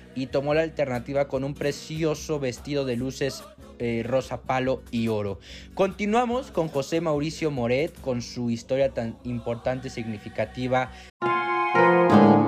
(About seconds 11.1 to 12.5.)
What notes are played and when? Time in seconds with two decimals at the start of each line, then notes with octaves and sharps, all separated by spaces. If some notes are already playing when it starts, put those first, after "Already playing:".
11.22 F4 F5 F#5 G#5 C6
11.75 F3 A#4 B4
12.10 A2 D3 G#3 A#3 G4 G#4